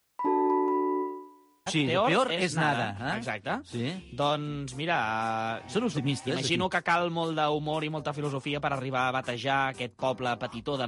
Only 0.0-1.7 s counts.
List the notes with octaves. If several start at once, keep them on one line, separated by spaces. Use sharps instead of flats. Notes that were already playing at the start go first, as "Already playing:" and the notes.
B5
D4 F#4 A4 A5
B5
B5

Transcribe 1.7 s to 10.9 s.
no, sí, peor, peor és, és nada. nada, eh? Exacte. Sí. Doncs mira... Són optimistes, Imagino aquí. que cal molt d'humor i molta filosofia per arribar a batejar aquest poble petitó de